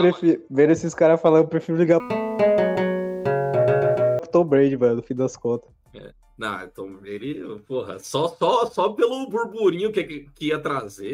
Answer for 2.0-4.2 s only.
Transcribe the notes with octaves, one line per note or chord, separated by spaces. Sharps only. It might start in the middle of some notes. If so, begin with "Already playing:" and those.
Already playing: B3
A3
G#3
F#3
F#3
C#3
B2
C#3
B2
B2